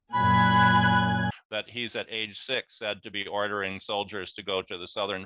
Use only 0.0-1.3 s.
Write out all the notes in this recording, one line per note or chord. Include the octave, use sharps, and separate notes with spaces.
F#2 A#2 G#5 B5 F#6 G#6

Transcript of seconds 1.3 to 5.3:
that he's at age six said to be ordering soldiers to go to the southern